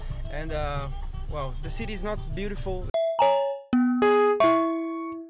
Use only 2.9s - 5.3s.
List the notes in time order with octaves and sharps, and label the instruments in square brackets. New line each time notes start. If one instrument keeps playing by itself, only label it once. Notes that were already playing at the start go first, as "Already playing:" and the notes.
[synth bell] E5
C#5 G#5 A#5
B3
[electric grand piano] G#4
[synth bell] E4 E5 [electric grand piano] C#6